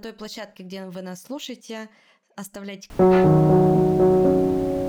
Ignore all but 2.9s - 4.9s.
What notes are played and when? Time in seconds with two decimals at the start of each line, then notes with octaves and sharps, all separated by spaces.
2.99 F#3
3.24 D#3
3.49 F#3
3.75 F#3
4.00 F#3
4.25 C#4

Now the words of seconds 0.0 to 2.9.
той площадке, где вы нас слушаете. Оставляйте